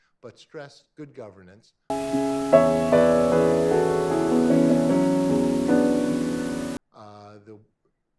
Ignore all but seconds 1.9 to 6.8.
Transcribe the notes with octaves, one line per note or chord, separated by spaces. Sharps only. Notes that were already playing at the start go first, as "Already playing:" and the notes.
Already playing: C#3 E5 G#5
C#3
E2 C#5 E5
E2 B4 D5
E3 G#4 B4
E3 F#4 A4
C#3 E4 G#4
B3
E3 C#4
C#4
F#3 C#4
E2
E2 B3 D4
E2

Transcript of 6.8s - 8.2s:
uh, the,